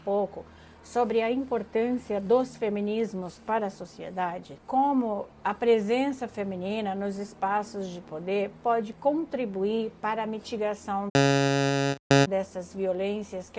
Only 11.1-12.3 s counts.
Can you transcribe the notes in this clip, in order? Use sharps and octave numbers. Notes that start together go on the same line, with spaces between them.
C#3
C#3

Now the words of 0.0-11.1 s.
pouco sobre a importância dos feminismos para a sociedade, como a presença feminina nos espaços de poder pode contribuir para a mitigação